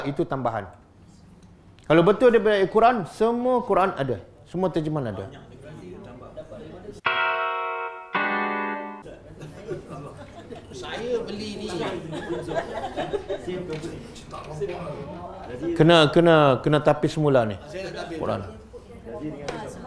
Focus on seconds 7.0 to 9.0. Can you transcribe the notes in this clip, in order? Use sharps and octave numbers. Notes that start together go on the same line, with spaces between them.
F#4 A#4 C5 E5
G#3 D4 F#4 G4 B4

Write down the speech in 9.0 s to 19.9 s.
Saya beli ni. Kena kena kena tapis semula ni. Saya dah habis. Quran.